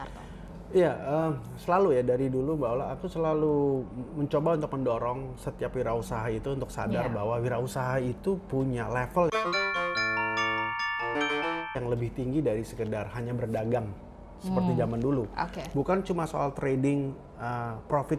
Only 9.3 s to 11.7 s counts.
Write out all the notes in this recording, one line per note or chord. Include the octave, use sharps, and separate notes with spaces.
A3 C#6
F3
G3 F6 A6 D7
F3 C#6
A2 F6 A6 D7
A#5
D6 A6 C#7 F7
A#5
D6 A6 C#7 F7
A#2 A5
D3
E6 G6 D7 G7
D3
E3 A5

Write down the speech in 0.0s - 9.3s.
Arto? Iya, em, selalu ya dari dulu Mbak Ola, aku selalu mencoba untuk mendorong setiap wirausaha itu untuk sadar Iya. bahwa wirausaha itu punya level